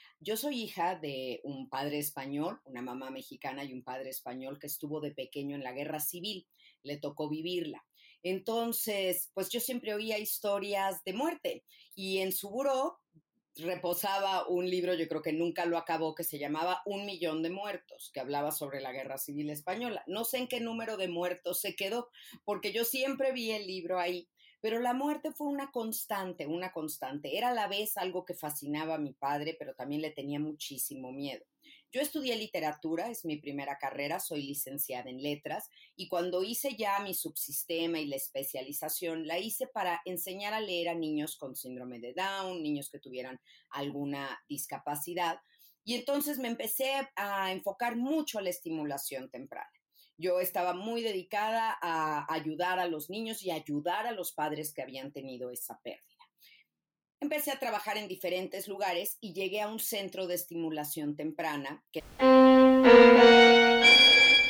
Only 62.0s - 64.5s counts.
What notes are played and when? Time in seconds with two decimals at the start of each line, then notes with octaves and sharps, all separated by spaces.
62.20 C4
62.84 A#3 B3
63.17 A#3 F#5
63.82 G#6 D7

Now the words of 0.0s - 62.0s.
Yo soy hija de un padre español, una mamá mexicana y un padre español que estuvo de pequeño en la guerra civil. Le tocó vivirla. Entonces, pues yo siempre oía historias de muerte y en su buró reposaba un libro, yo creo que nunca lo acabó, que se llamaba Un millón de muertos, que hablaba sobre la guerra civil española. No sé en qué número de muertos se quedó, porque yo siempre vi el libro ahí, pero la muerte fue una constante, una constante. Era a la vez algo que fascinaba a mi padre, pero también le tenía muchísimo miedo. Yo estudié literatura, es mi primera carrera, soy licenciada en letras y cuando hice ya mi subsistema y la especialización, la hice para enseñar a leer a niños con síndrome de Down, niños que tuvieran alguna discapacidad. Y entonces me empecé a enfocar mucho a la estimulación temprana. Yo estaba muy dedicada a ayudar a los niños y ayudar a los padres que habían tenido esa pérdida. Empecé a trabajar en diferentes lugares y llegué a un centro de estimulación temprana, que